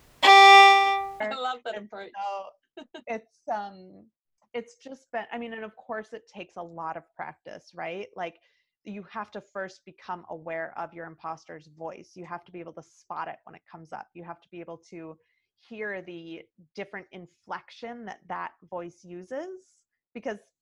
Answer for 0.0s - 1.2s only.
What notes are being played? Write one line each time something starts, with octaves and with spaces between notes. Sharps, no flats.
G4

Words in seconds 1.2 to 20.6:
I love that and approach. So it's um it's just been, I mean, and of course it takes a lot of practice, right? Like you have to first become aware of your imposter's voice. You have to be able to spot it when it comes up. You have to be able to hear the different inflection that that voice uses because